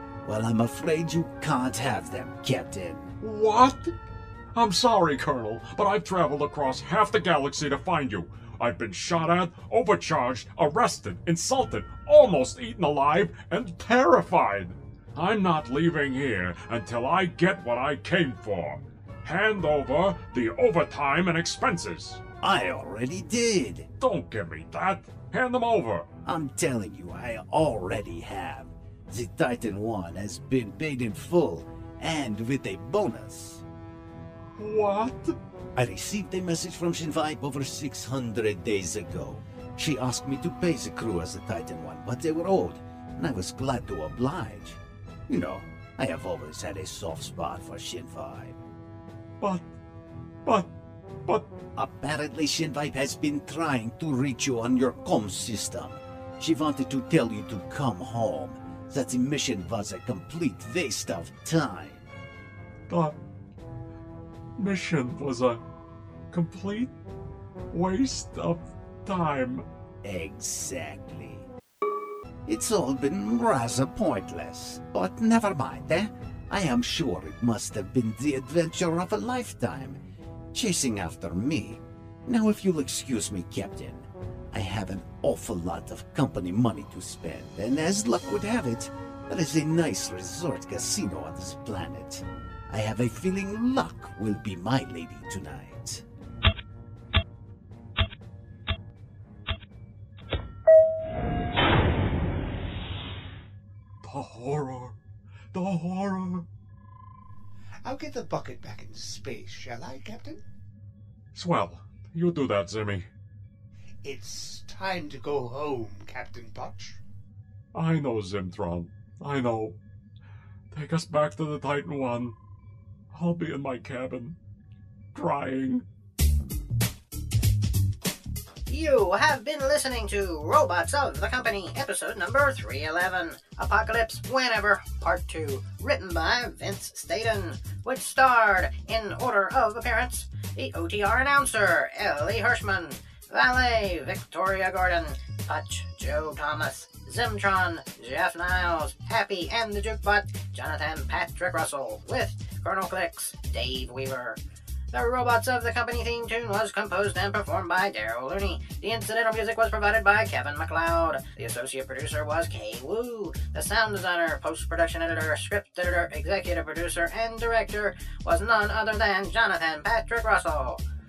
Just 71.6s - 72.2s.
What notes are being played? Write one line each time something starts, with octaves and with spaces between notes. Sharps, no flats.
G#4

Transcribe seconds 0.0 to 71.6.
Well, I'm afraid you can't have them, Captain. What? I'm sorry, Colonel, but I've traveled across half the galaxy to find you. I've been shot at, overcharged, arrested, insulted, almost eaten alive, and terrified. I'm not leaving here until I get what I came for. Hand over the overtime and expenses. I already did. Don't give me that. Hand them over. I'm telling you, I already have. The Titan 1 has been paid in full, and with a bonus. What? I received a message from Shinvibe over 600 days ago. She asked me to pay the crew as the Titan 1 but they were owed, and I was glad to oblige. You know, I have always had a soft spot for Shinvibe. But, but, but. Apparently, Shinvibe has been trying to reach you on your comm system. She wanted to tell you to come home, that the mission was a complete waste of time. The mission was a complete waste of time. Exactly.